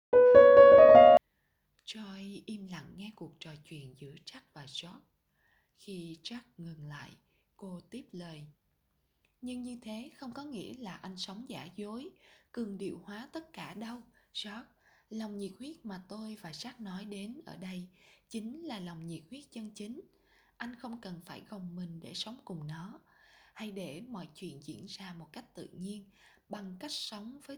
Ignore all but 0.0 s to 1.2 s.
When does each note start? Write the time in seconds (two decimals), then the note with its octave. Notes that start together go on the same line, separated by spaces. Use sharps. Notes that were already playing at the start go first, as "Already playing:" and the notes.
0.13 B4
0.35 C#5
0.57 C#5
0.72 C#5
0.78 D#5
0.89 D#5
0.95 F5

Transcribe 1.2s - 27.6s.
Joy im lặng nghe cuộc trò chuyện giữa jack và george. Khi jack ngừng lại, cô tiếp lời. Nhưng như thế không có nghĩa là anh sống giả dối, cường điệu hóa tất cả đâu, george. Lòng nhiệt huyết mà tôi và jack nói đến ở đây chính là lòng nhiệt huyết chân chính. Anh không cần phải gồng mình để sống cùng nó. Hay để mọi chuyện diễn ra một cách tự nhiên bằng cách sống với